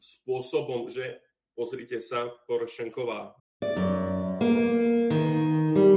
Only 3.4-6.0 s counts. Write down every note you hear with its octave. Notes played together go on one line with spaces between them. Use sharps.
D5
F#2
A#3
D#3
G3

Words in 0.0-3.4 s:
spôsobom, že pozrite sa, Porošenková